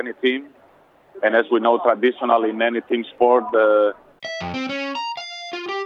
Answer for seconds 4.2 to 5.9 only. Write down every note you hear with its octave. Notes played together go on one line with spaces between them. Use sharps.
E5
F2
C4
C#4
A#5
F5
F4
G4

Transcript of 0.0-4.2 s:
any team. And as we know, traditionally in any team sport, uh,